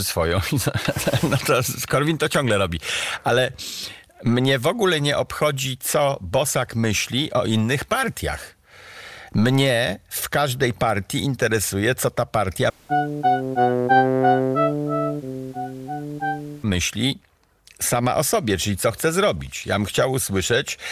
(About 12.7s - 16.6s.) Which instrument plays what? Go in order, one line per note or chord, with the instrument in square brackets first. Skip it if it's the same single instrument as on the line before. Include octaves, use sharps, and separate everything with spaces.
[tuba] D3 [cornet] F#5
[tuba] C3 [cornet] F#5
[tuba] B2 [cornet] F#5
[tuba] C3 [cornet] G5
[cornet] F#5
[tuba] D3 [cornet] E5
[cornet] E5
[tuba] C3
[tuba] C3 [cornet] F#5
[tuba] D3 [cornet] F#5
[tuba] D3 [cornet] G5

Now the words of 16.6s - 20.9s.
myśli sama o sobie, czyli co chce zrobić. Ja bym chciał usłyszeć,